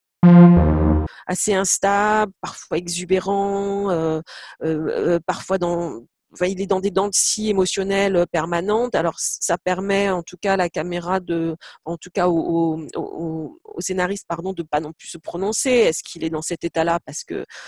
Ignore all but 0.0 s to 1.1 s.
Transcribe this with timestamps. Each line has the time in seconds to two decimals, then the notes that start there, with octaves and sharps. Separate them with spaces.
0.23 F3
0.56 D#2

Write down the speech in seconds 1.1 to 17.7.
assez instable, parfois exubérant, parfois dans il est dans des dents de scie émotionnelles euh, permanentes. Alors ça permet en tout cas à la caméra de, en tout cas au, au, au scénariste pardon, de pas non plus se prononcer. Est-ce qu'il est dans cet état-là parce que